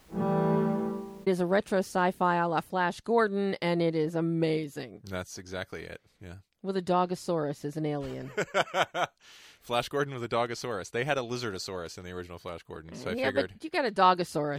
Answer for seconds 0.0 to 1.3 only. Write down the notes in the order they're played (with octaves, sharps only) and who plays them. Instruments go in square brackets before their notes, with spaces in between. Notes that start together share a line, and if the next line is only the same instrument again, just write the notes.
[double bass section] E3 G3 A3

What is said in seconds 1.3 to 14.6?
is a retro sci-fi a la Flash Gordon, and it is amazing. That's exactly it. Yeah. With a Dogosaurus as an alien. Flash Gordon with a Dogosaurus. They had a Lizardosaurus in the original Flash Gordon, so I yeah, figured. but you got a Dogosaurus.